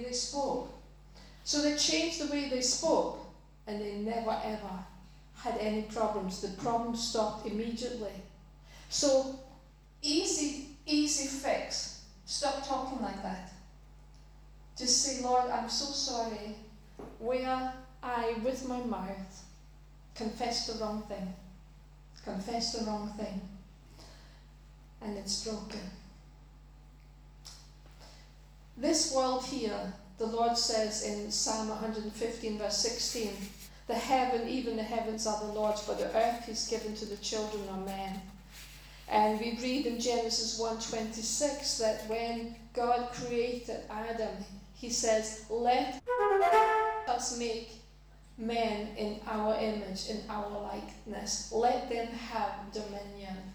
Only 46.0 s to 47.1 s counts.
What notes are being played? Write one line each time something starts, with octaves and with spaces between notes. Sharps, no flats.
B4
G#4
G4
F5
A4